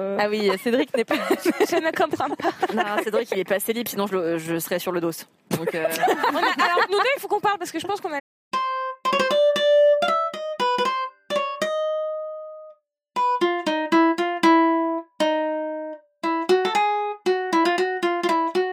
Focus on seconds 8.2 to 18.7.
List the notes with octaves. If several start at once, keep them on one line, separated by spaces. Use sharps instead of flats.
C5
C5
C#5
C5
D5
D5
F5
E5
D#5
B4
B4
C5
D5
C#5
D#5
B4
F4
D#4
E4
F4
E4
D#4
E4
F#4
A4
G#4
F#4
E4
F4
F#4
F4
F4
E4
F#4